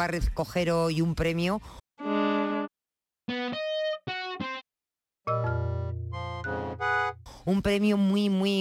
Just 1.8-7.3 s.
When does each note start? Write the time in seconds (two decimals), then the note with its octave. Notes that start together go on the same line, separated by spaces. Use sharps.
2.03 G#3 D4
3.29 B3
3.53 D#5
4.08 F#4
4.41 C4
5.27 A#2 G3 D#5 E6
5.44 F2 F6
6.13 F3 C6
6.44 F2 G#2 C#3 F#6
6.80 G#4 B4 F#5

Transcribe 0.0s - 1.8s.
va a recoger hoy un premio,